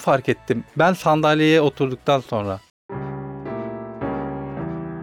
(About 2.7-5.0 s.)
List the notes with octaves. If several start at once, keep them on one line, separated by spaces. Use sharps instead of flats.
C#2 C#3 G3
A#2 A3 E4 G4
C#2 C#3 G3 A#3 C#4
E2 E3 G3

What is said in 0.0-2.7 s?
fark ettim. Ben sandalyeye oturduktan sonra.